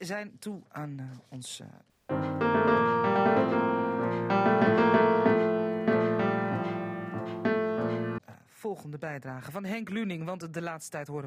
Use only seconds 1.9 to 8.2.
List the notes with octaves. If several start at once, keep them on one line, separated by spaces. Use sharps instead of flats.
G2 D#3 C4
A#3
A3
A#3
A#2 F3
G3
G3
A3
A2 F3 C4
A#3
A#2 F3
G3
A3
A2 F3 A3
A#3
A3
A2 F3 A3
A#2 F3 A3
G3
A2 F3
A2 F3
A3
A#2 F3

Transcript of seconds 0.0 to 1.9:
zijn toe aan eh, onze